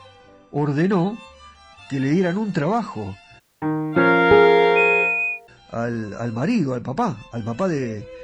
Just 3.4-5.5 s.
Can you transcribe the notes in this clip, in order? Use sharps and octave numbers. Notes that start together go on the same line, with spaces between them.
D#3
F3 C#4 A#4 F5 F6
G#4
D#7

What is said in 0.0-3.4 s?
ordenó que le dieran un trabajo